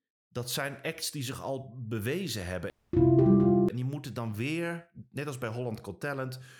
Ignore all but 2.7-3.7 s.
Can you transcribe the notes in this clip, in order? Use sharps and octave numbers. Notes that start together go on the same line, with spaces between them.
F4
C3 E4
G4
G3
F4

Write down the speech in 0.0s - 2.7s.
dat zijn acts die zich al bewezen hebben.